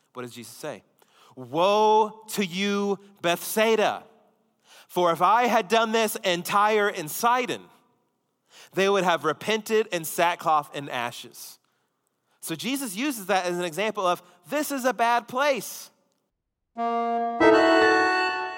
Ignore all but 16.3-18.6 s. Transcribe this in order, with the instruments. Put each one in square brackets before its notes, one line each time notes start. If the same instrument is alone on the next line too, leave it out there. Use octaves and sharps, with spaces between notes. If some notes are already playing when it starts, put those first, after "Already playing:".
[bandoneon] A#3
[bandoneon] D#4 E5 [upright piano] E4 A4
[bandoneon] F#4 A5 F#6
[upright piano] A6